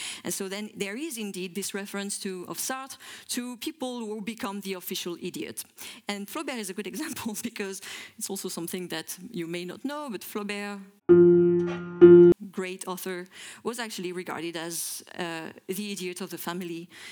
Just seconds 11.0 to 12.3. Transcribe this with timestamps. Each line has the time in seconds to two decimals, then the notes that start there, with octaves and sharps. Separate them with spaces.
11.09 F3
12.01 F3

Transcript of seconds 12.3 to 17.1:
great author, was actually regarded as uh, the idiot of the family